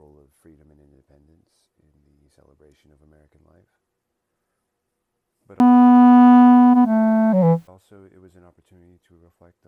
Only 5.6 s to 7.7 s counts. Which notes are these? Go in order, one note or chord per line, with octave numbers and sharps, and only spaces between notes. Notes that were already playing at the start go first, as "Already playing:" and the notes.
Already playing: B3
B3
A3
F#3
E3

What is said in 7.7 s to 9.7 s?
also, it was an opportunity to reflect